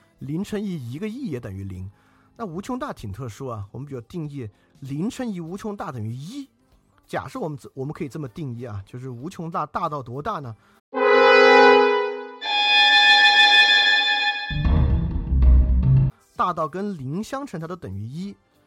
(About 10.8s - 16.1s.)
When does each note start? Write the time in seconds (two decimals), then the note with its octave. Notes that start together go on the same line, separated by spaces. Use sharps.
10.95 C4 G#4 A#4 B4
12.47 G#5 A6
14.50 D3
14.64 D#2
14.76 B2
14.90 E3
15.11 C4
15.27 C2
15.42 B1
15.54 B3
15.69 F#3
15.83 C3
15.96 A1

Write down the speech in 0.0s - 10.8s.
零乘以一个亿也等于零。那无穷大挺特殊啊，我们比如定义零乘以无穷大等于一。假设我们我们可以这么定义啊，就是无穷大大到多大呢？